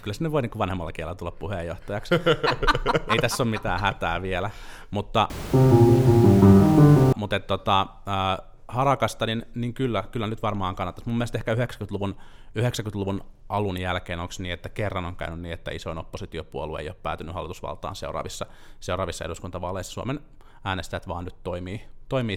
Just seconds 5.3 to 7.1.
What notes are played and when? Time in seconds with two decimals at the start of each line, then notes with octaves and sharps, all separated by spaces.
5.53 C3
5.71 A#2
5.88 C3
6.07 A#2
6.24 G2
6.42 G2
6.60 D#3
6.77 D3
6.96 C3